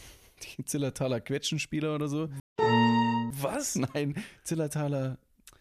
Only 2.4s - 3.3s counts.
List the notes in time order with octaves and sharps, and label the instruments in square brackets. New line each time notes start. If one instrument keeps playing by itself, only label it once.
[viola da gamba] A#2 [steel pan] A4 [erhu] A#5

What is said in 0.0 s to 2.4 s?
Die Zillertaler Quetschenspieler oder so?